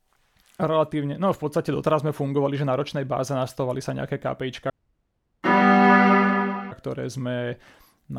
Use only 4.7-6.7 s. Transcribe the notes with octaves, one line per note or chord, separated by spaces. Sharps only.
G3 B3